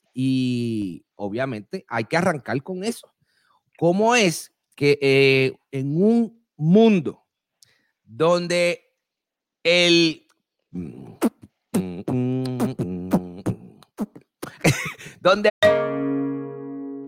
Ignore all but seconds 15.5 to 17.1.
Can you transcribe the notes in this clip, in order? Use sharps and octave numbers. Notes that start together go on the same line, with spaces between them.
C#3 A#3 D#5